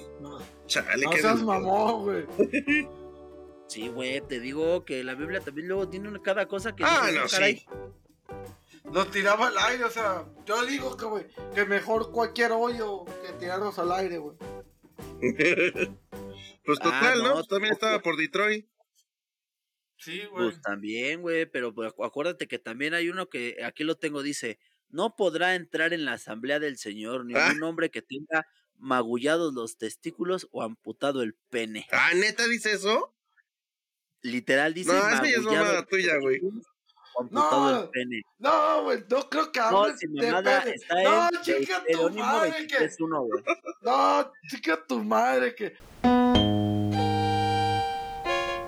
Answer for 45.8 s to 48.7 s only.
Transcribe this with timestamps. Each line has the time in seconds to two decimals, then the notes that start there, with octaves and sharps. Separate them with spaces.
46.04 B3
46.35 G#2 G7
46.92 A#4 G5
48.24 F4 C#5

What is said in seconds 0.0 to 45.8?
no. chale, No seas mamón, güey. Sí, güey, te digo que la Biblia también luego tiene una- cada cosa que... Ah, no, "Ah, caray". sí. Los tiraba al aire, o sea, yo digo que, güey, que mejor cualquier hoyo que tirarlos al aire, güey. Pues Ah, total, ¿no? no, Pues también estaba por Detroit. Sí, güey. Pues también, güey, pero pues, acu- acuérdate que también hay uno que aquí lo tengo, dice, no podrá entrar en la asamblea del Señor ningún Ah. hombre que tenga magullados los testículos o amputado el pene. Ah, neta dice eso. Literal dice No, esa ya es mamada tuya, güey. Amputado No. el pene. No, güey, no creo que No, hablen si de pene. está No, chica tu madre, que. 23.1, güey. No, chica tu madre, que.